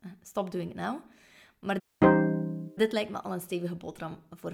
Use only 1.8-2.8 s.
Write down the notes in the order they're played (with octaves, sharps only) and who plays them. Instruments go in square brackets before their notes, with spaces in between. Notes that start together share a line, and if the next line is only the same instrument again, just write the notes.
[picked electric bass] E3 G3 C#4 [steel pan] D#4 G4 C5